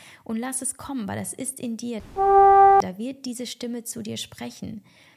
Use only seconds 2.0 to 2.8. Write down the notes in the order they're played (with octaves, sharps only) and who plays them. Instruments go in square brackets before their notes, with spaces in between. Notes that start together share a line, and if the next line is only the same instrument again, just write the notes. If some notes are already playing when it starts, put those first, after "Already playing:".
[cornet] G4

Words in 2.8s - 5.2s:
Da wird diese Stimme zu dir sprechen.